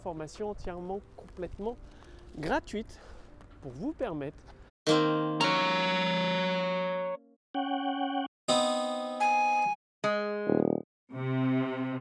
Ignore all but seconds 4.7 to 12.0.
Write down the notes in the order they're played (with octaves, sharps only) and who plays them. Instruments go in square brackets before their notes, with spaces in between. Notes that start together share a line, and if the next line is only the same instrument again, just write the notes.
[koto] D#3 A#3 C4
[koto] C#4 [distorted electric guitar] C#5 A#5
[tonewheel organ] C#4 F#5 G5
[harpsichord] B3 C4 D#4
[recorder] G#5
[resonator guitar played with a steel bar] G#3
[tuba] D#1
[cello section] C3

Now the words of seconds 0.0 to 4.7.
formation entièrement, complètement gratuite pour vous permettre